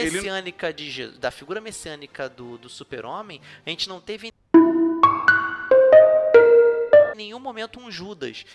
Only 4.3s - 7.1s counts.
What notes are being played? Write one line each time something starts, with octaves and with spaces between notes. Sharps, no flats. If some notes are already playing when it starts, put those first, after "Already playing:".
E4
C#6
F#6
C5
D#5
A#4
D5